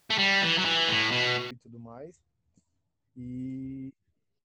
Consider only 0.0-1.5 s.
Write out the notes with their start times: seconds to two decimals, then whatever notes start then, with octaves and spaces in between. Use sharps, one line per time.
0.10 A3
0.18 G3
0.41 E3
0.58 F#3
0.65 E3
0.88 A2
1.12 B2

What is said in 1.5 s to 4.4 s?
e tudo mais. E